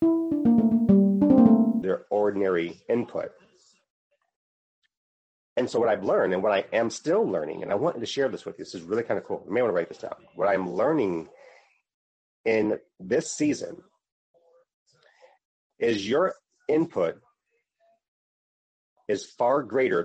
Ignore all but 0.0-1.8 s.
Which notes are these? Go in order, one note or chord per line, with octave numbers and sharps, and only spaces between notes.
E4
D4
A#3
A3
A#3
G3
D4
C4
A#3
A3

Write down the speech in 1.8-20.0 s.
their ordinary input. And so, what I've learned and what I am still learning, and I wanted to share this with you, this is really kind of cool. You may want to write this down. What I'm learning in this season is your input is far greater